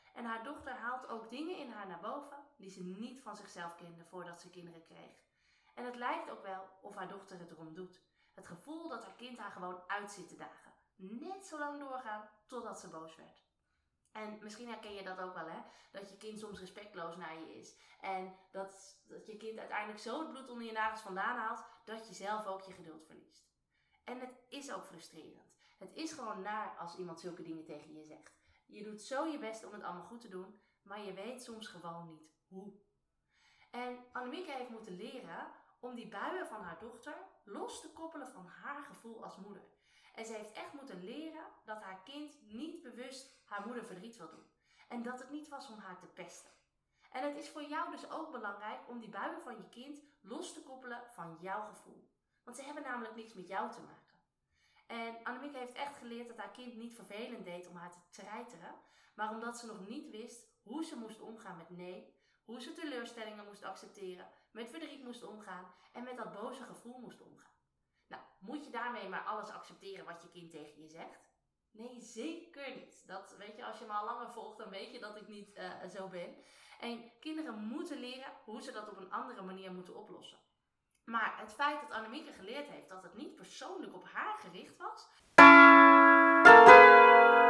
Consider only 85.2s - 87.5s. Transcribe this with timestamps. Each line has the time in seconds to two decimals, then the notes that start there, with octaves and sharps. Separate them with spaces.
85.38 C#4 E4 C#5 A5
86.45 A#3 A4 F5
86.66 A#3 G#4 B4 G#5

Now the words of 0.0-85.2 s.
En haar dochter haalt ook dingen in haar naar boven die ze niet van zichzelf kende voordat ze kinderen kreeg. En het lijkt ook wel of haar dochter het erom doet. Het gevoel dat haar kind haar gewoon uit zit te dagen. Net zo lang doorgaan totdat ze boos werd. En misschien herken je dat ook wel, hè? Dat je kind soms respectloos naar je is. En dat, dat je kind uiteindelijk zo het bloed onder je nagels vandaan haalt, dat je zelf ook je geduld verliest. En het is ook frustrerend. Het is gewoon naar als iemand zulke dingen tegen je zegt. Je doet zo je best om het allemaal goed te doen, maar je weet soms gewoon niet hoe. En Annemieke heeft moeten leren om die buien van haar dochter los te koppelen van haar gevoel als moeder. En ze heeft echt moeten leren dat haar kind niet bewust haar moeder verdriet wil doen. En dat het niet was om haar te pesten. En het is voor jou dus ook belangrijk om die buien van je kind los te koppelen van jouw gevoel. Want ze hebben namelijk niks met jou te maken. En Annemieke heeft echt geleerd dat haar kind niet vervelend deed om haar te treiteren, maar omdat ze nog niet wist hoe ze moest omgaan met nee, hoe ze teleurstellingen moest accepteren, met verdriet moest omgaan en met dat boze gevoel moest omgaan. Nou, moet je daarmee maar alles accepteren wat je kind tegen je zegt? Nee, zeker niet. Dat weet je, als je me al langer volgt, dan weet je dat ik niet uh, zo ben. En kinderen moeten leren hoe ze dat op een andere manier moeten oplossen. Maar het feit dat Annemieke geleerd heeft dat het niet persoonlijk op haar gericht was,